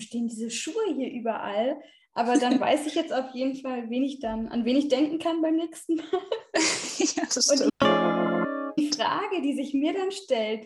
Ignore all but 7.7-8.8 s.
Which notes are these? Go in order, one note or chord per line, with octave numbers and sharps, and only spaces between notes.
F3 A3 C#4 D#4 F4 G#4 C#5 D5